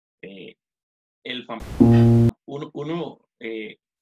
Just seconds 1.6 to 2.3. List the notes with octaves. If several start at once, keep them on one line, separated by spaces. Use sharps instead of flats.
A#2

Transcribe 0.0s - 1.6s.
eh, el